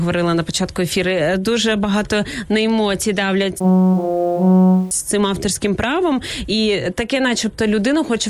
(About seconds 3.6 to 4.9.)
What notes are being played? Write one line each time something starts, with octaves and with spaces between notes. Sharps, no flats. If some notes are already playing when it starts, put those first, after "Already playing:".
Already playing: F#3
F3
F#3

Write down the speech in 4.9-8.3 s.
з цим авторським правом, і таке, начебто, людина хоче